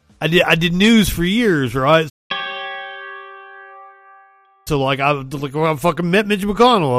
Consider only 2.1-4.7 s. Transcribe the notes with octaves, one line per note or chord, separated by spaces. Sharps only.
G4 C#5